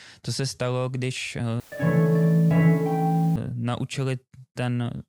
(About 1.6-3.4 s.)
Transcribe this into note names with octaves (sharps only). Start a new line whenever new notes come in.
D5
E3 A3 C#4 C#5
D5
E3 A3 C#4 E5
G5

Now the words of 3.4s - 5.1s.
naučili ten